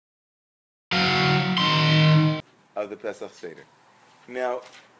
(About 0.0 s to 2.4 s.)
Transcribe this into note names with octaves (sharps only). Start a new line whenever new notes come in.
F#3 F5
D#3 C6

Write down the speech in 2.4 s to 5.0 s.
of the Pesach Seder. Now,